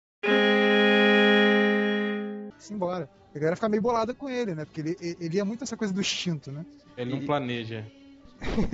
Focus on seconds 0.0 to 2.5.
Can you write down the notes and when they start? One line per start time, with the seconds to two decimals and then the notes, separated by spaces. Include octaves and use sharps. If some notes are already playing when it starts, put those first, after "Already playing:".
0.23 G#3 C4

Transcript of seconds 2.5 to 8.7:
simbora. A galera fica meio bolada com ele, né? Porque ele, ele é muito essa coisa do instinto, né? Ele não planeja.